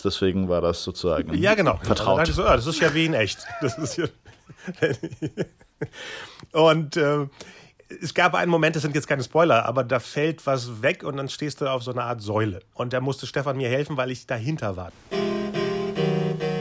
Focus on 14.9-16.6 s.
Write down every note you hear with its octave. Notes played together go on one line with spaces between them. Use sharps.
C#2 C3 F3 G#3
C#2 C3 F3 G#3
G2 D#3 F#3
D#3 F#3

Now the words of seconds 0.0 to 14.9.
Deswegen war das sozusagen ja genau vertraut. Also, das ist ja wie in echt. Das ist ja und äh, es gab einen Moment, das sind jetzt keine Spoiler, aber da fällt was weg und dann stehst du auf so einer Art Säule. Und da musste Stefan mir helfen, weil ich dahinter war.